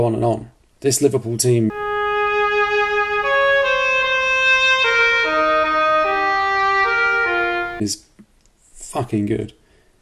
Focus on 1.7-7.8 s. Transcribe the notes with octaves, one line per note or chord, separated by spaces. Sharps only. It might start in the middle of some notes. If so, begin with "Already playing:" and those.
Already playing: G#4
C#5
C5
C5
A#4
D#4
D#4
G4
A#4
F4